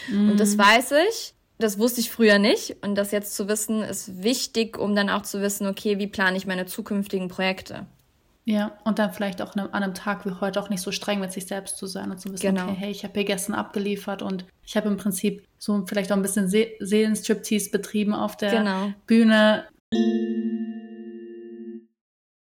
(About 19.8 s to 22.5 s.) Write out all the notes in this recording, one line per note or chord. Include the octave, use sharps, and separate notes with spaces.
A3 A#3 F4